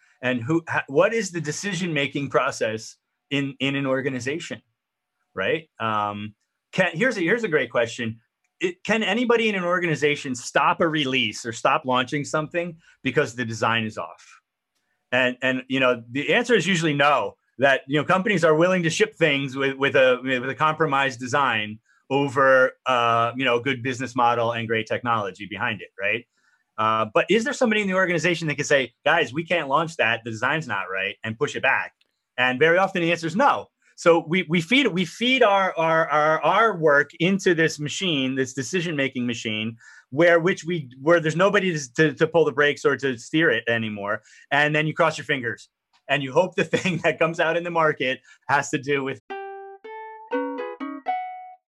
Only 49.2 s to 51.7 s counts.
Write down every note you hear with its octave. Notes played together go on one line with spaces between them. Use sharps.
G4
A4
C#4 B4 A#5
F4 G#4 B4
C#4 D#4
E5 F#5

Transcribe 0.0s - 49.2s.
and who what is the decision making process in in an organization, right? Um, can, here's a here's a great question. It, can anybody in an organization stop a release or stop launching something because the design is off? And and you know the answer is usually no. That you know companies are willing to ship things with with a with a compromised design over uh, you know a good business model and great technology behind it, right? Uh, but is there somebody in the organization that can say, guys, we can't launch that, the design's not right, and push it back? And very often the answer is no. So we, we feed we feed our, our our our work into this machine, this decision making machine, where which we where there's nobody to, to, pull the brakes or to steer it anymore. And then you cross your fingers and you hope the thing that comes out in the market has to do with